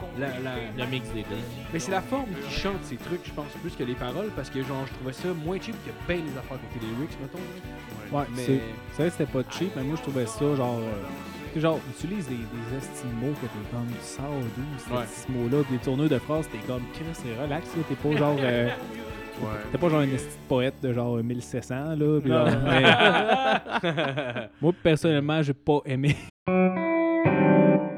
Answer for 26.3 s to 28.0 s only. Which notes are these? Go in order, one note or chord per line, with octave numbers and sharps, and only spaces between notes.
F#3
E4
D#3 F#3 G3 C4 D4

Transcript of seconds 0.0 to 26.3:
La, la- Le mix des deux. Mais c'est la forme qui chante ces trucs, je pense, plus que les paroles. Parce que, genre, je trouvais ça moins cheap que bien les affaires côté lyrics, mettons. ouais, Mais. c'est vrai que c'était pas cheap, mais moi, je trouvais ça genre. euh, genre, utilise des, des estimaux que t'es comme du sort d'où, Ouais. ces mots-là, des tourneurs de phrases, t'es comme, Chris, c'est relax, là, t'es pas genre. euh, Ouais. T'es pas genre un poète de genre 1700, là. puis genre, mais- Moi, personnellement, j'ai pas aimé